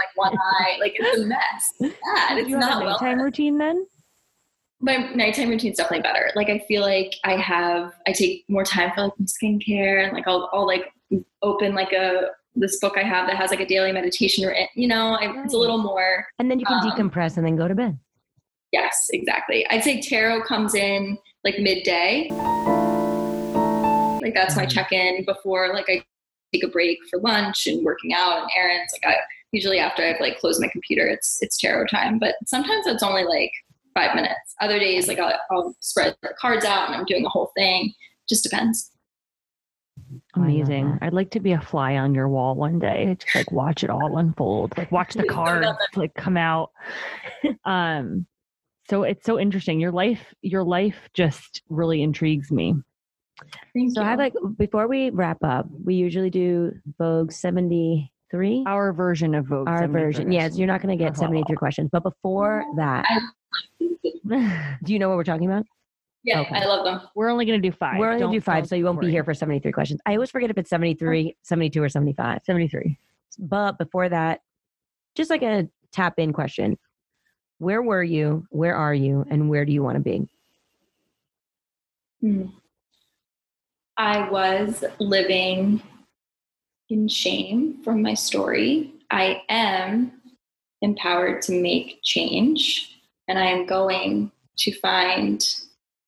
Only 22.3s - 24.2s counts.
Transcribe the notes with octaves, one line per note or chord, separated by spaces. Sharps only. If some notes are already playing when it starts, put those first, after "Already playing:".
Already playing: E3 A3 D4 F4
A5
A#5
E3 A3 D4 F4 B5
E3 A3 D4 A#5
A5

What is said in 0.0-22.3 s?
like one eye. Like it's a mess. It's bad. It's you not have a nighttime well routine then. My nighttime routine is definitely better. Like I feel like I have, I take more time for like my skincare and like I'll, I'll like open like a this book I have that has like a daily meditation, or you know, it's a little more. And then you can um, decompress and then go to bed. Yes, exactly. I'd say tarot comes in like midday.